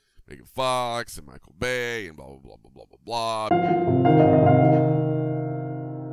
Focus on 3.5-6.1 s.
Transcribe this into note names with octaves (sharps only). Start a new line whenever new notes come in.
F3 F5
F3
C3
D#3 F5
D#5
C3
D#5
C3 F5
D#3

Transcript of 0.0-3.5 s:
Megan Fox and Michael Bay and blah blah blah blah blah blah blah.